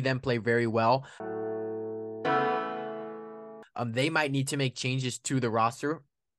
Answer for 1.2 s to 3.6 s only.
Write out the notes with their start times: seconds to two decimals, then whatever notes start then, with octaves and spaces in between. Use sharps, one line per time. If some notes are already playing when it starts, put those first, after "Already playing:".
Already playing: A2 F#3 A3
2.25 C#3 E3 A3 B3